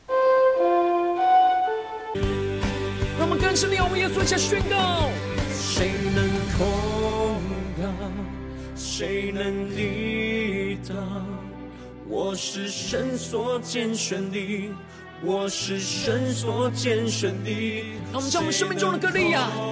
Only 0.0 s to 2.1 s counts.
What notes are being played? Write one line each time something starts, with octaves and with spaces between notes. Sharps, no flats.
C5
F4
F#5
A4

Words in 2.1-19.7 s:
让我们更深的仰望耶稣，下宣告：谁能控告？谁能抵挡？我是神所拣选的。我是神所拣选的，让我们将我们生命中的歌利亚